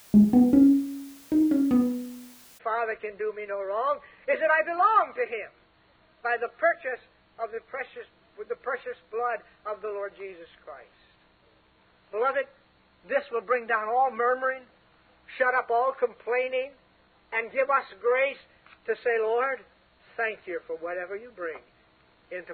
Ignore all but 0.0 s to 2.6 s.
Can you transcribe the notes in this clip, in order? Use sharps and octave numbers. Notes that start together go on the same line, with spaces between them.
G#3
B3
C#4
D#4
C#4
B3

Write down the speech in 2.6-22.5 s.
Father can do me no wrong is that I belong to Him by the purchase of the precious, with the precious blood of the Lord Jesus Christ. Beloved, this will bring down all murmuring, shut up all complaining, and give us grace to say, Lord, thank you for whatever you bring into